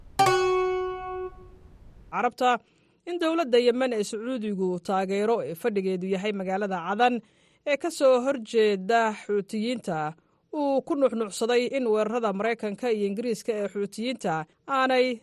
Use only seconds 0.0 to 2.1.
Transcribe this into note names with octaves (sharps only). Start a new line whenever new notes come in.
G4
F#4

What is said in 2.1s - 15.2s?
carabta in dowladda yemen ee sacuudigu taageero ee fadhigeedu yahay magaalada cadan ee ka soo horjeeda xuutiyiinta uu ku nuxnuucsaday in weerarada maraykanka iyo ingiriiska ee xuutiyiinta aanay